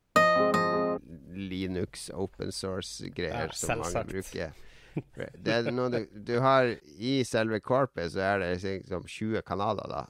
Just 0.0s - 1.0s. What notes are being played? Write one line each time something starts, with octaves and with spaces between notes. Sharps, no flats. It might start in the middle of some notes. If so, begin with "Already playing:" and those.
F3 D#5
G#3 C4
F3 D#5
G#3 C4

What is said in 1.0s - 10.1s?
Linux, open source-greier ja, som mange bruker. Det du, du, har I selve corpet så er det liksom 20 kanaler, da.